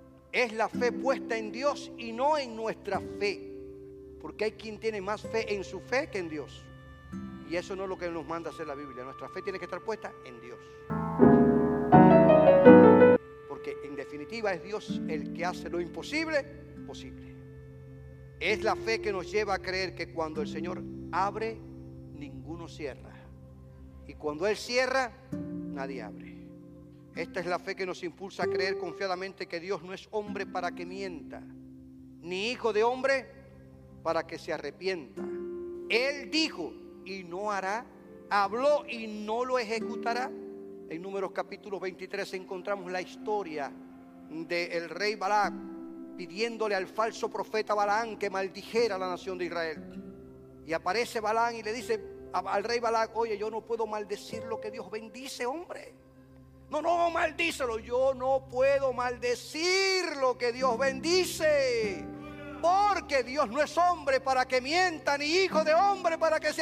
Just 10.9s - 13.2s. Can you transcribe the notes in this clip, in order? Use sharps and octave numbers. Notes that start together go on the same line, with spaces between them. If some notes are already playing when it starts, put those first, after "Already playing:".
Already playing: E2 A3
D#2 C#3 G#3 B3
D#2 D#3 F#3 F#5
E5
D#5
C#5
G#2 F#3 B3 B4
A4
B4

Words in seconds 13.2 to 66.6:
Porque en definitiva es Dios el que hace lo imposible posible. Es la fe que nos lleva a creer que cuando el Señor abre, ninguno cierra. Y cuando Él cierra, nadie abre. Esta es la fe que nos impulsa a creer confiadamente que Dios no es hombre para que mienta, ni hijo de hombre para que se arrepienta. Él dijo y no hará, habló y no lo ejecutará. En Números capítulo 23 encontramos la historia del rey Balac pidiéndole al falso profeta Balaán que maldijera a la nación de Israel. Y aparece Balaán y le dice al rey Balac, oye, yo no puedo maldecir lo que Dios bendice, hombre. No, no, maldícelo. Yo no puedo maldecir lo que Dios bendice. Porque Dios no es hombre para que mienta, ni hijo de hombre para que se